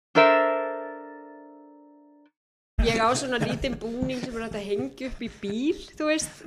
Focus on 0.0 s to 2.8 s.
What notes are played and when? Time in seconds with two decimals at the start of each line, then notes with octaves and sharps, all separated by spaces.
0.15 D4 A4 A#4 C5 E5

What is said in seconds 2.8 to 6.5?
ég á svona lítinn búning sem er hægt að hengja upp í bíl þú veist,